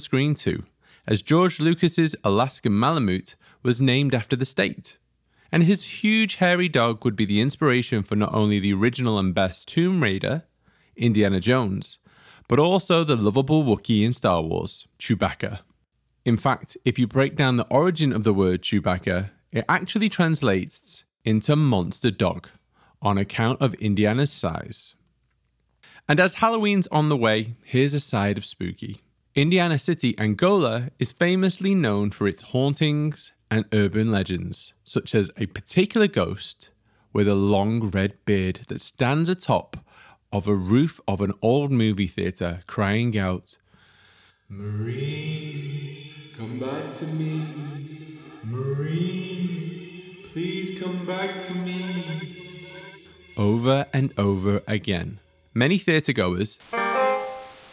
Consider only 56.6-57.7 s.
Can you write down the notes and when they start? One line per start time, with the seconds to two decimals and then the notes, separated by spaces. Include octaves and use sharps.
56.73 G3 A#3
56.94 G#3 C4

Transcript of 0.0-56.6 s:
screen, too, as George Lucas's Alaskan Malamute was named after the state. And his huge hairy dog would be the inspiration for not only the original and best Tomb Raider, Indiana Jones, but also the lovable Wookiee in Star Wars, Chewbacca. In fact, if you break down the origin of the word Chewbacca, it actually translates into monster dog on account of Indiana's size. And as Halloween's on the way, here's a side of spooky. Indiana City, Angola, is famously known for its hauntings and urban legends, such as a particular ghost with a long red beard that stands atop of a roof of an old movie theater crying out, Marie, come back to me. Marie, please come back to me. Over and over again. Many theatregoers